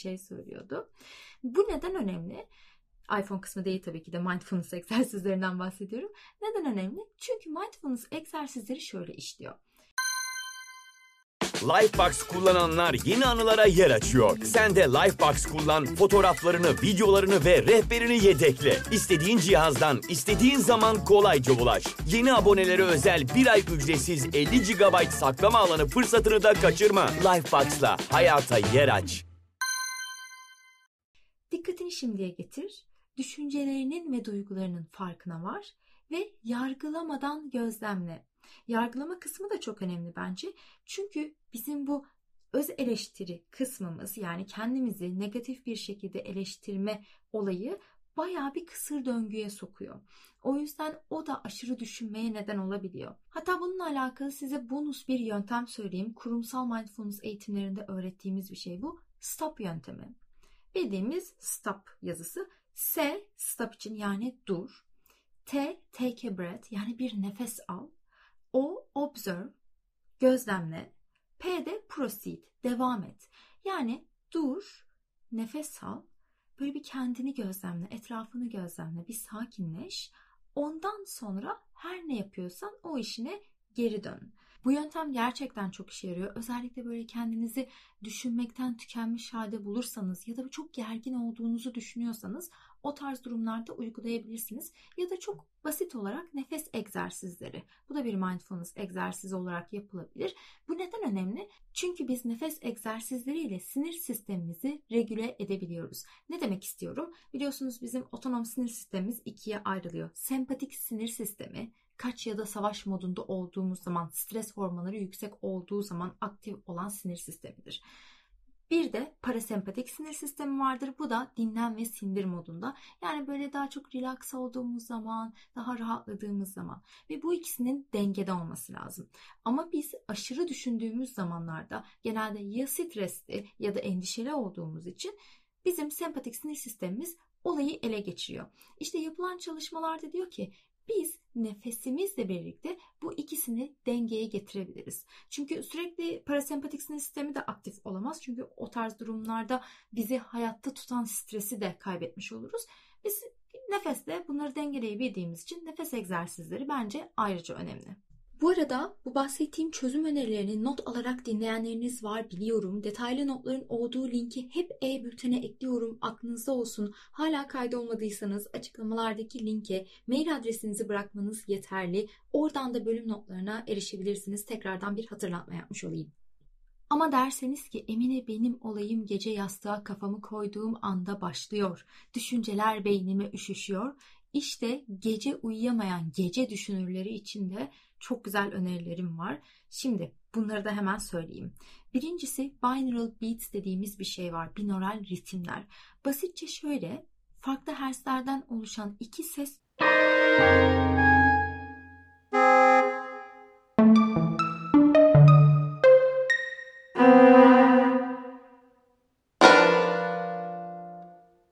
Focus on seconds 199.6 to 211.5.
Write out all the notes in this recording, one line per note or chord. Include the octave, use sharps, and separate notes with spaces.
D#4 E4 A#4 C5 D5 D#5
F2 C#3 G4 C#5
G#5
C4 G#4
A3
D6
E3
E6
D4
D#5
D3
D#6
C5
A#6
B3 C4
F3 D4 A#4 B4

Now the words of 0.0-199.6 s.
şey söylüyordu. Bu neden önemli? iPhone kısmı değil tabii ki de mindfulness egzersizlerinden bahsediyorum. Neden önemli? Çünkü mindfulness egzersizleri şöyle işliyor. Lifebox kullananlar yeni anılara yer açıyor. Sen de Lifebox kullan, fotoğraflarını, videolarını ve rehberini yedekle. İstediğin cihazdan, istediğin zaman kolayca ulaş. Yeni abonelere özel bir ay ücretsiz 50 GB saklama alanı fırsatını da kaçırma. Lifebox'la hayata yer aç. Dikkatini şimdiye getir düşüncelerinin ve duygularının farkına var ve yargılamadan gözlemle. Yargılama kısmı da çok önemli bence. Çünkü bizim bu öz eleştiri kısmımız yani kendimizi negatif bir şekilde eleştirme olayı bayağı bir kısır döngüye sokuyor. O yüzden o da aşırı düşünmeye neden olabiliyor. Hatta bununla alakalı size bonus bir yöntem söyleyeyim. Kurumsal mindfulness eğitimlerinde öğrettiğimiz bir şey bu. Stop yöntemi. Bildiğimiz stop yazısı S stop için yani dur. T take a breath yani bir nefes al. O observe gözlemle. P de proceed devam et. Yani dur, nefes al. Böyle bir kendini gözlemle, etrafını gözlemle, bir sakinleş. Ondan sonra her ne yapıyorsan o işine geri dön. Bu yöntem gerçekten çok işe yarıyor. Özellikle böyle kendinizi düşünmekten tükenmiş halde bulursanız ya da çok gergin olduğunuzu düşünüyorsanız o tarz durumlarda uygulayabilirsiniz. Ya da çok basit olarak nefes egzersizleri. Bu da bir mindfulness egzersizi olarak yapılabilir. Bu neden önemli? Çünkü biz nefes egzersizleriyle sinir sistemimizi regüle edebiliyoruz. Ne demek istiyorum? Biliyorsunuz bizim otonom sinir sistemimiz ikiye ayrılıyor. Sempatik sinir sistemi kaç ya da savaş modunda olduğumuz zaman, stres hormonları yüksek olduğu zaman aktif olan sinir sistemidir. Bir de parasempatik sinir sistemi vardır. Bu da dinlen ve sindir modunda. Yani böyle daha çok relax olduğumuz zaman, daha rahatladığımız zaman. Ve bu ikisinin dengede olması lazım. Ama biz aşırı düşündüğümüz zamanlarda genelde ya stresli ya da endişeli olduğumuz için bizim sempatik sinir sistemimiz olayı ele geçiriyor. İşte yapılan çalışmalarda diyor ki Biz nefesimizle birlikte bu ikisini dengeye getirebiliriz. Çünkü sürekli parasempatik sinir sistemi de aktif olamaz. Çünkü o tarz durumlarda bizi hayatta tutan stresi de kaybetmiş oluruz. Biz nefesle bunları dengeleyebildiğimiz için nefes egzersizleri bence ayrıca önemli. Bu arada bu bahsettiğim çözüm önerilerini not alarak dinleyenleriniz var biliyorum. Detaylı notların olduğu linki hep e-bültene ekliyorum. Aklınızda olsun. Hala kaydolmadıysanız açıklamalardaki linke mail adresinizi bırakmanız yeterli. Oradan da bölüm notlarına erişebilirsiniz. Tekrardan bir hatırlatma yapmış olayım. Ama derseniz ki Emine benim olayım gece yastığa kafamı koyduğum anda başlıyor. Düşünceler beynime üşüşüyor. İşte gece uyuyamayan gece düşünürleri için de çok güzel önerilerim var. Şimdi bunları da hemen söyleyeyim. Birincisi binaural beats dediğimiz bir şey var. Binaural ritimler. Basitçe şöyle farklı herslerden oluşan iki ses